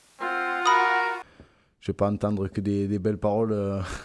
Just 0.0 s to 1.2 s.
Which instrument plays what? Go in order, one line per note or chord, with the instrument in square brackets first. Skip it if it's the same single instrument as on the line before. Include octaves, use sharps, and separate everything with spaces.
[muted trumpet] C4 [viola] F4 F#5
[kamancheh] F#4 [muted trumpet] A#4 [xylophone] B5 D#6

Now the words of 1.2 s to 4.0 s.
je vais pas entendre que des belles paroles